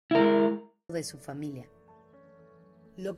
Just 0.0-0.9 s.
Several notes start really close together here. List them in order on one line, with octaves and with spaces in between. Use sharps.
E4 A#4 G#3